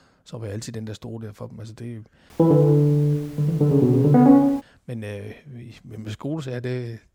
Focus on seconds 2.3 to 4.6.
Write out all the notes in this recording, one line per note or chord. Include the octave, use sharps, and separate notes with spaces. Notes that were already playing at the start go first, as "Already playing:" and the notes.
E3
D3
D3
E3
D3
C#3
B2
C#3
D3
B3
C#4